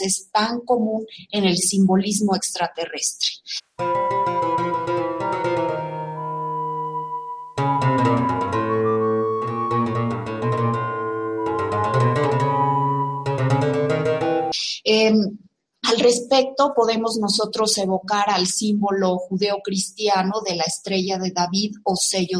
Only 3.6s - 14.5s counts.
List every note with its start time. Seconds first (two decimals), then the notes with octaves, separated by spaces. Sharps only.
3.79 F3 B5
3.95 G3
4.11 G3
4.26 F3
4.42 E3
4.58 F3
4.74 E3
4.87 F3
4.97 E3
5.20 G3 A#5
5.32 F#3
5.44 F3
5.57 E3
5.69 D#3
6.16 B5
7.58 C#3 B5
7.82 C3
7.98 B2
8.05 A#2
8.17 F#2
8.29 F#2
8.41 G2
8.52 A2 C6
8.68 C#6
8.84 D6
9.00 C#6
9.42 B2
9.47 A#2
9.71 A#2
9.86 A2
9.95 A#2
10.11 G2
10.26 A2
10.42 B2 C6
10.52 B2
10.57 A#2
10.74 A2
11.37 B5
11.46 F#2
11.52 C6
11.59 G2
11.68 G#2 C6
11.84 A2
11.94 C3
12.00 B2
12.16 D3
12.23 C#3
12.31 C3 B5
12.40 C#3
13.26 C#3
13.38 C3
13.50 C#3
13.62 D3
13.74 D3
13.90 D#3
14.05 D#3
14.21 E3 G5